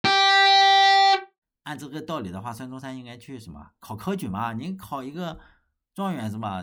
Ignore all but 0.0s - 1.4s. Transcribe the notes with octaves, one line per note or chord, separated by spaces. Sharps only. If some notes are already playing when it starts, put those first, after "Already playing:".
G4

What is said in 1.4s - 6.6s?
按这个道理的话，孙中山应该去什么考科举嘛？你考一个状元是吧？